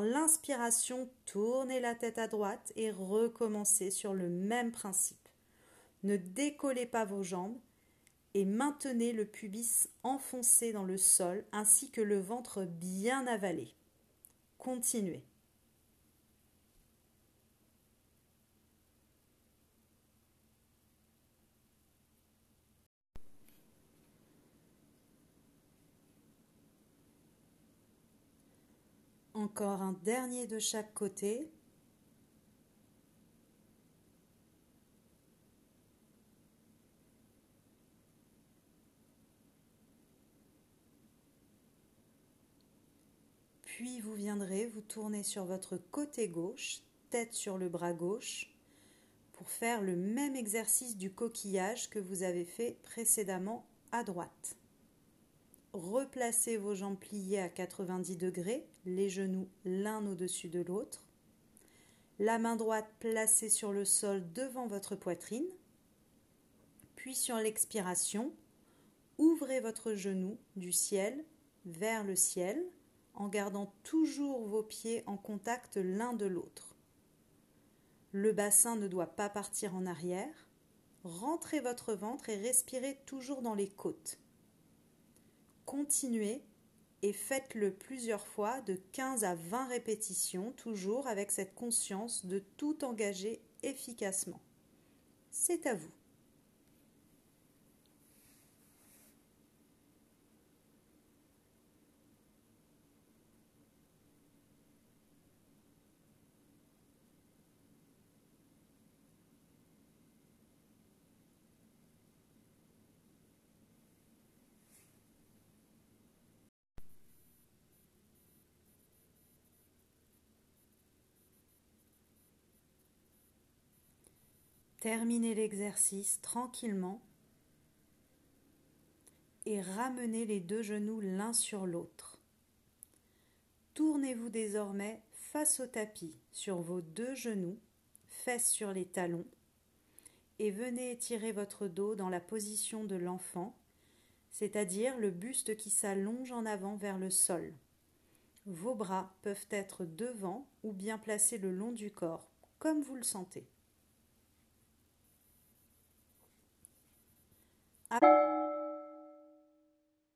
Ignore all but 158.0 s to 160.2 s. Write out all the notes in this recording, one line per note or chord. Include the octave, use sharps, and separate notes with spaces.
D#4 D5 F#5 G#5 E6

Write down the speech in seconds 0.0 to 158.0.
l'inspiration, tournez la tête à droite et recommencez sur le même principe. Ne décollez pas vos jambes et maintenez le pubis enfoncé dans le sol ainsi que le ventre bien avalé. Continuez. Encore un dernier de chaque côté. Puis vous viendrez vous tourner sur votre côté gauche, tête sur le bras gauche, pour faire le même exercice du coquillage que vous avez fait précédemment à droite. Replacez vos jambes pliées à 90 degrés, les genoux l'un au-dessus de l'autre. La main droite placée sur le sol devant votre poitrine. Puis sur l'expiration, ouvrez votre genou du ciel vers le ciel en gardant toujours vos pieds en contact l'un de l'autre. Le bassin ne doit pas partir en arrière. Rentrez votre ventre et respirez toujours dans les côtes. Continuez et faites-le plusieurs fois de 15 à 20 répétitions, toujours avec cette conscience de tout engager efficacement. C'est à vous. Terminez l'exercice tranquillement et ramenez les deux genoux l'un sur l'autre. Tournez-vous désormais face au tapis sur vos deux genoux, fesses sur les talons, et venez étirer votre dos dans la position de l'enfant, c'est-à-dire le buste qui s'allonge en avant vers le sol. Vos bras peuvent être devant ou bien placés le long du corps, comme vous le sentez. À